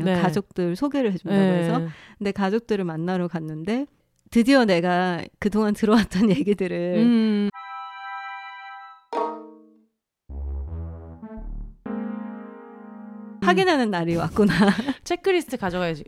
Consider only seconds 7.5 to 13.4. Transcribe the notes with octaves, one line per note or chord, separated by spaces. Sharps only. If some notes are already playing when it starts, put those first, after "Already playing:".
G5 B5 E6
A3 D#4 A#4
C#2
E2
A3
D1
G#3 A#3 C4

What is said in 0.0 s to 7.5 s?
네. 가족들 소개를 해 준다고 네. 해서. 근데 가족들을 만나러 갔는데 드디어 내가 그동안 들어왔던 얘기들을 음.